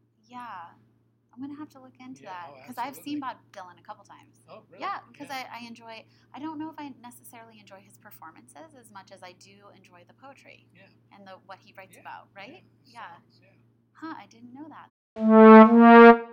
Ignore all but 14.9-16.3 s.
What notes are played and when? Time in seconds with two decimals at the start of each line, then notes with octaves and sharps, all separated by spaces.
15.19 A3
15.66 A#3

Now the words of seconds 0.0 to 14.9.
yeah. I'm gonna have to look into Yeah, that oh, because I've seen. Bob Dylan a couple times. Oh, really? Yeah, because I, I enjoy. I don't know if I necessarily enjoy his performances as much as I do enjoy the poetry Yeah. and the what he writes Yeah, about. Right? Yeah. Yeah. songs, yeah. Huh? I didn't know that.